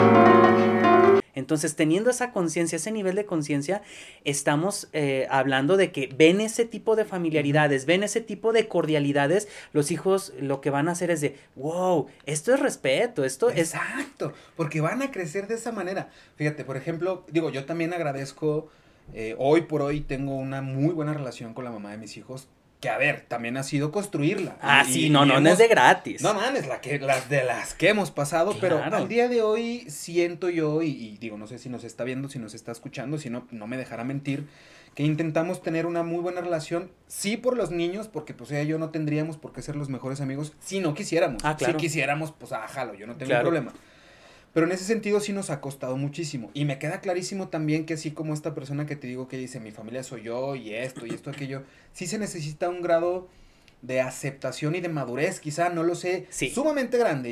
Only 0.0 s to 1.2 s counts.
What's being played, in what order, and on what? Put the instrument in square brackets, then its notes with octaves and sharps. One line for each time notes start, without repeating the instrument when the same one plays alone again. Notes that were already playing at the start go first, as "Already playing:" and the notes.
Already playing: [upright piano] A1 A2 F#3 A#3 [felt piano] G4
[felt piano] F4
F#4
F4
F#4
F4
F#4
G4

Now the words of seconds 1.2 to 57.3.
Entonces, teniendo esa conciencia, ese nivel de conciencia, estamos eh, hablando de que ven ese tipo de familiaridades, ven ese tipo de cordialidades, los hijos lo que van a hacer es de, wow, esto es respeto, esto es... Exacto, porque van a crecer de esa manera. Fíjate, por ejemplo, digo, yo también agradezco eh, hoy por hoy tengo una muy buena relación con la mamá de mis hijos. Que a ver, también ha sido construirla. Ah, sí, no, no, no es de gratis. No mames, la que, las de las que hemos pasado, pero al día de hoy siento yo, y, digo, no sé si nos está viendo, si nos está escuchando, si no, no me dejará mentir, que intentamos tener una muy buena relación, sí por los niños, porque pues ella y yo no tendríamos por qué ser los mejores amigos si no quisiéramos. Ah, claro. Si quisiéramos, pues ah, jalo, yo no tengo problema. Pero en ese sentido sí nos ha costado muchísimo. Y me queda clarísimo también que así como esta persona que te digo que dice, mi familia soy yo y esto y esto, aquello, sí se necesita un grado de aceptación y de madurez, quizá, no lo sé, sumamente grande.